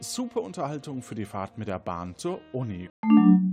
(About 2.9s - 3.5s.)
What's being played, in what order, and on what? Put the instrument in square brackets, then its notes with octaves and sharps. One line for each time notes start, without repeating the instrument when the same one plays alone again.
[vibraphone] A3
D4
F#3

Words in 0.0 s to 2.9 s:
Super Unterhaltung für die Fahrt mit der Bahn zur Uni.